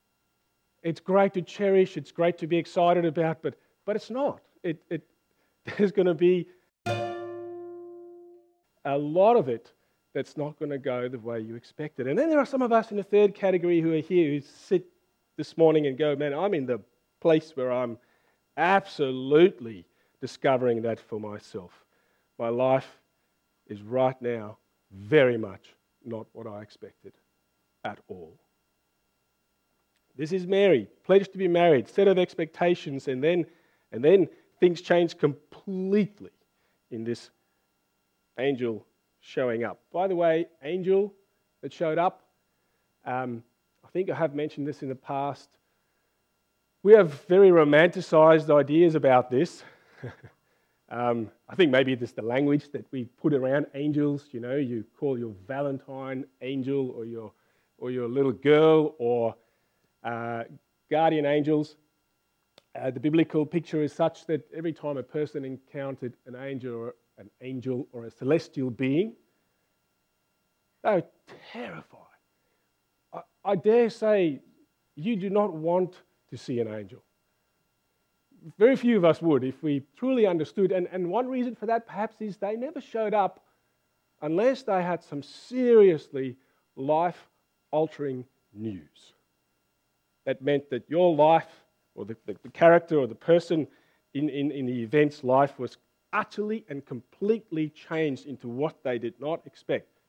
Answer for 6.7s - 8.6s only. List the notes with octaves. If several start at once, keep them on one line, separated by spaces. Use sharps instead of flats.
F4 D5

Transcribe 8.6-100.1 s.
a lot of it that's not going to go the way you expected. And then there are some of us in the third category who are here who sit this morning and go, man, I'm in the place where I'm absolutely discovering that for myself. My life is right now very much not what I expected at all. This is Mary, pledged to be married, set of expectations, and then, and then things change completely in this angel showing up. By the way, angel that showed up, um, I think I have mentioned this in the past. We have very romanticized ideas about this. um, I think maybe it's the language that we put around angels. You know, you call your Valentine angel or your, or your little girl or uh, guardian angels. Uh, the biblical picture is such that every time a person encountered an angel or an angel or a celestial being, they were terrified. I, I dare say you do not want to see an angel very few of us would if we truly understood. And, and one reason for that perhaps is they never showed up unless they had some seriously life altering news. That meant that your life, or the, the, the character, or the person in, in, in the event's life was utterly and completely changed into what they did not expect.